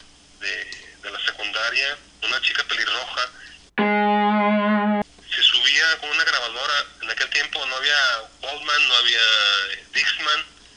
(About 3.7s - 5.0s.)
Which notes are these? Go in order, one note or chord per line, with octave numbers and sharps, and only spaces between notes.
G#3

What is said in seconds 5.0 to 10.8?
subía con una grabadora, en aquel tiempo no había Walkman, no había Dixman,